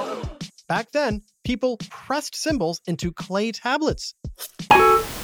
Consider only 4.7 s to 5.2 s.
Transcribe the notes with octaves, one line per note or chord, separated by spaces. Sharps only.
F#4 A4 G#5